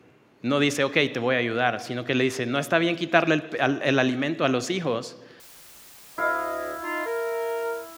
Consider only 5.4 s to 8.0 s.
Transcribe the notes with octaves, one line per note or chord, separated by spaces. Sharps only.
D2 E4 D#5 F5
D#4 F4
A#4